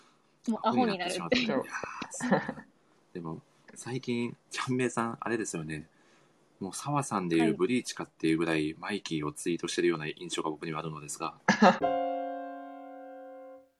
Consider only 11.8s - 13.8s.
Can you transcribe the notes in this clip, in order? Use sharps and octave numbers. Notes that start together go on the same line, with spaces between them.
C#4 C5 F5 F#5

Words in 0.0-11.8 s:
もうアホになるしまって。でも、最近、ちゃんめいさん、あれですよね。もう、澤さんでいうブリーチかっていうぐらい、マイキーをツイートしてるような印象が僕にはあるのですが、